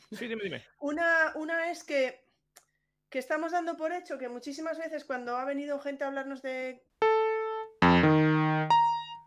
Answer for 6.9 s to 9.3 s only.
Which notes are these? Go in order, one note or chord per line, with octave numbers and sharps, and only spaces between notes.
A4
F2
D#3
A#5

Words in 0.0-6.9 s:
Sí, dime, dime. Una, una es que que estamos dando por hecho que muchísimas veces cuando ha venido gente a hablarnos de